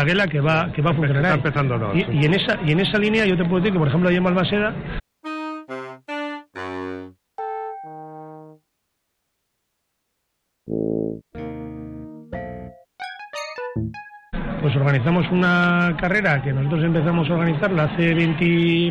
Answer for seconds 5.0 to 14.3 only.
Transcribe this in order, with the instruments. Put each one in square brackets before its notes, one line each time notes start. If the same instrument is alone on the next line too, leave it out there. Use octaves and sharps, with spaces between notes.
[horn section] D#4
C3
D4
F#2
[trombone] A4 [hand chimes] G5
[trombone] D#3
[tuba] A1
[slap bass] D#2 C3 [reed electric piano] D#3 A#3 [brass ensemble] D#4
[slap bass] B1 E2 A#2 [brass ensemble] A4 [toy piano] C5 E5 F5
[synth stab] F#5 G5 G#6
G#5
D5 D#5 A#5 D#6 C7 C#7
B4 A5
D#2 A2
G#5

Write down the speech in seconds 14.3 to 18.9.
pues organizamos una carrera que nosotros empezamos a organizarla hace 20,